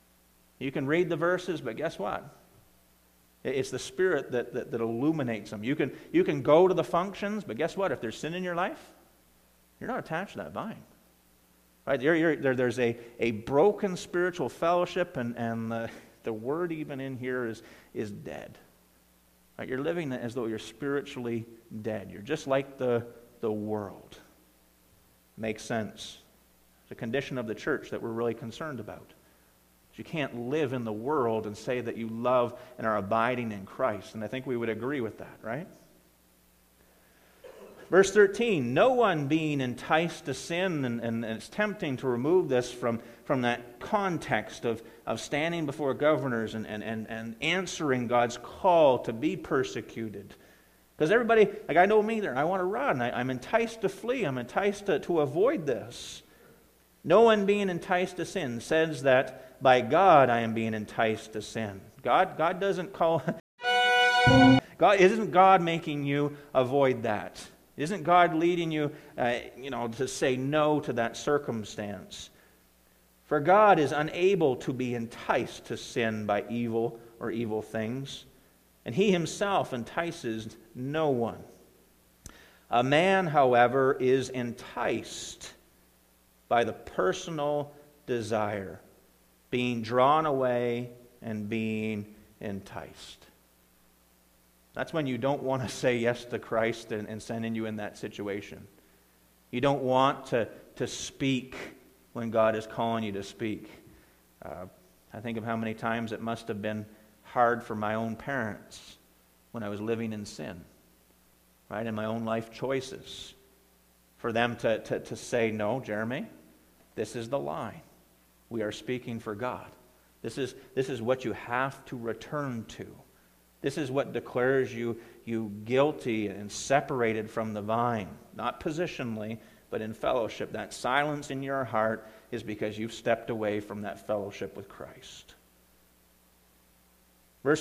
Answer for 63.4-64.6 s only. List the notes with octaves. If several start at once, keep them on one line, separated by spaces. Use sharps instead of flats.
B4 F#5
B2 C4